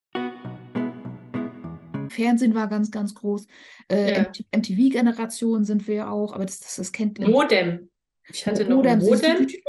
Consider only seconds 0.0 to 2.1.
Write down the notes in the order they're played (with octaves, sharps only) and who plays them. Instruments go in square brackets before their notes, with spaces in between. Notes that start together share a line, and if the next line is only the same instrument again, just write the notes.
[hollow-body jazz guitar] B3 F#4
B1
B2 G#3 B3 E4
B1
B2 G#3 B3 E4
E2
C#3 G#3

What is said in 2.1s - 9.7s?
Fernsehen war ganz, ganz groß. Äh, ja. MTV-Generation sind wir auch, aber das, das, das kennt Modem. Ich hatte noch Modem.